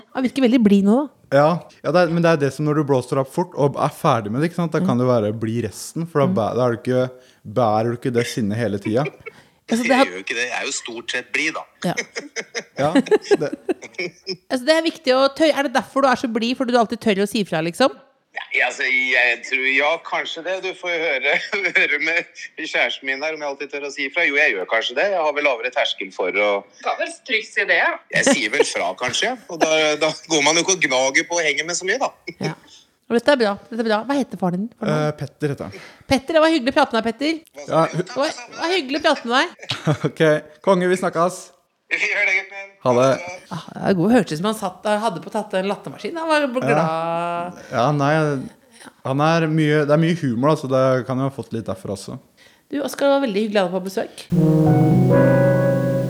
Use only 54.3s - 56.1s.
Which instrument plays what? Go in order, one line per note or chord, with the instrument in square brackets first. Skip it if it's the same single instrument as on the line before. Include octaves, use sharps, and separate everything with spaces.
[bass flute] D#3 [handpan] F3
[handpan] C3 E3 F#5
C3 F#3
[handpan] C4 D#4 B4 [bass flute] C#5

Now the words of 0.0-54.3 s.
Han virker veldig blid nå, da. Ja, ja det er, men det er det som når du blåser opp fort og er ferdig med det, ikke sant? da kan det være bli resten. For da, bæ- da er du ikke, bærer du ikke det sinnet hele tida. Altså, det, Jeg gjør jo ikke det. Jeg er jo stort sett blid, da. ja. Ja, det, altså, det er viktig å tøye. Er det derfor du er så blid? Fordi du alltid tør å si fra, liksom? Ja, altså, jeg tror, ja, kanskje det. Du får høre, høre med kjæresten min her om jeg alltid tør å si ifra. Jo, jeg gjør kanskje det. Jeg har vel lavere terskel for å kan vel trygt si det. Jeg sier vel fra, kanskje. Og da, da går man jo ikke og gnager på og henger med så mye, da. Ja. Og dette er bra. dette er bra Hva heter faren din? Uh, eh, Petter heter han. Petter, det var hyggelig å prate med deg, Petter. Ja, det var hyggelig å prate med deg. ok, konge, vi snakkes. Vi gjør det, gutten min. Ha det. Ah, det god. Hørtes ut som han satt, hadde på tatt en lattermaskin. Han var glad. Ja, nei, han er mye, det er mye humor, så altså. det kan jo ha fått litt derfor også. Du, Oskar, det var veldig hyggelig å ha deg på besøk.